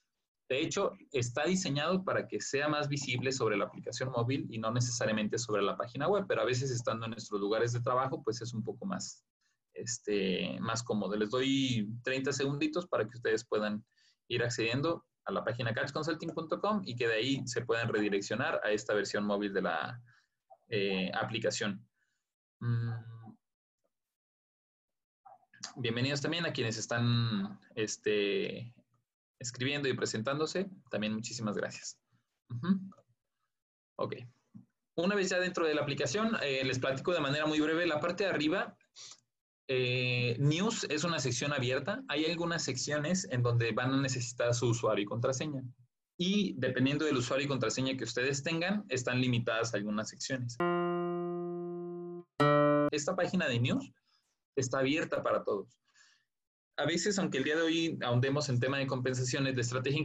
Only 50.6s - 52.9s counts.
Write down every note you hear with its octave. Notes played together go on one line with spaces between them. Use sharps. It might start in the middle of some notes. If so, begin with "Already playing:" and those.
Already playing: F3
D3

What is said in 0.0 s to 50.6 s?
De hecho, está diseñado para que sea más visible sobre la aplicación móvil y no necesariamente sobre la página web, pero a veces estando en nuestros lugares de trabajo, pues es un poco más, este, más cómodo. Les doy 30 segunditos para que ustedes puedan ir accediendo a la página catchconsulting.com y que de ahí se puedan redireccionar a esta versión móvil de la eh, aplicación. Mm. bienvenidos también a quienes están este, escribiendo y presentándose. También muchísimas gracias. Ok. Una vez ya dentro de la aplicación, eh, les platico de manera muy breve. La parte de arriba, eh, News es una sección abierta. Hay algunas secciones en donde van a necesitar su usuario y contraseña. Y dependiendo del usuario y contraseña que ustedes tengan, están limitadas algunas secciones.